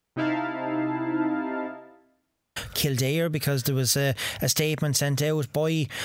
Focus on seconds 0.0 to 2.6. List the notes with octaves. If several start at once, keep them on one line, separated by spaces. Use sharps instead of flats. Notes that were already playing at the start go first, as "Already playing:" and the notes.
C3 D#4 E4 F5 A5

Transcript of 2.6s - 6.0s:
Kildare because there was a, a statement sent out by